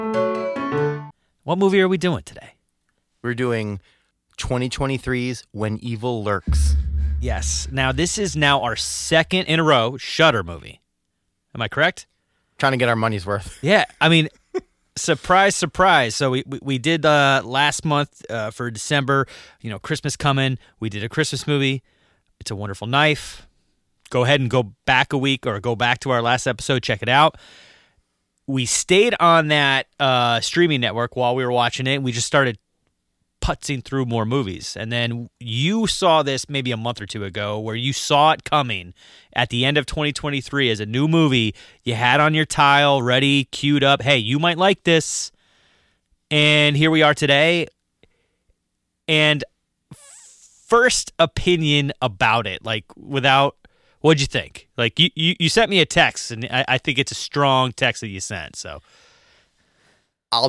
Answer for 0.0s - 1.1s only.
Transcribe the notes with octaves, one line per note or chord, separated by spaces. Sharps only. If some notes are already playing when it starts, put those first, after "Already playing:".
Already playing: A3
F#3
E4
A3 C#4
D3
A3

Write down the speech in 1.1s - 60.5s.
What movie are we doing today? We're doing 2023's When Evil Lurks. Yes. Now this is now our second in a row Shudder movie. Am I correct? Trying to get our money's worth. Yeah. I mean, surprise, surprise. So we we, we did uh, last month uh, for December. You know, Christmas coming. We did a Christmas movie. It's a Wonderful Knife. Go ahead and go back a week or go back to our last episode. Check it out. We stayed on that uh, streaming network while we were watching it. We just started putzing through more movies. And then you saw this maybe a month or two ago where you saw it coming at the end of 2023 as a new movie you had on your tile ready, queued up. Hey, you might like this. And here we are today. And first opinion about it, like without what'd you think? Like you, you, you sent me a text and I, I think it's a strong text that you sent. So I'll